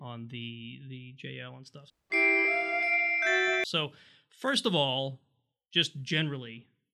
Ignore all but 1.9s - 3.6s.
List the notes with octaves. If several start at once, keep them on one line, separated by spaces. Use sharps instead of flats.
E4 G4 C7 D7
F5
D7
F#4 E5 G6 A6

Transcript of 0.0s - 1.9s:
on the the JL and stuff.